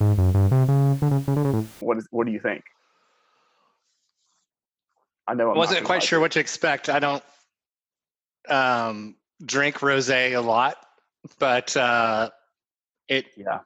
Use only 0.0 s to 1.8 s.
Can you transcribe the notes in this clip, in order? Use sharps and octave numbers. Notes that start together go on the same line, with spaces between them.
G#2
F#2
G2
C3
C#3
D3
C#3
C#3
D3
C#3
A2